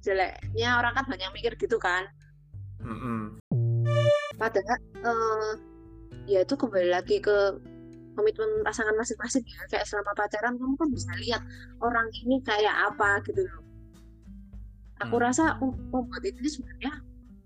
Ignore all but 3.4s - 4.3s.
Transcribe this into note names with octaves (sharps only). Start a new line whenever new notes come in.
A#2
D5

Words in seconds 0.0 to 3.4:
Jeleknya orang kan banyak mikir gitu kan. Mm-mm.